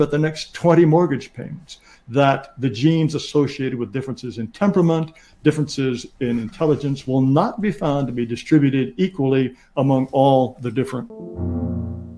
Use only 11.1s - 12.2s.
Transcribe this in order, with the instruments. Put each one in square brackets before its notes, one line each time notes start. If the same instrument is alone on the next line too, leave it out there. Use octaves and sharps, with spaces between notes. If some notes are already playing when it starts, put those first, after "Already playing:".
Already playing: [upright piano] A3
F3
[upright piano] B1 [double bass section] F2
[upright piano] A#2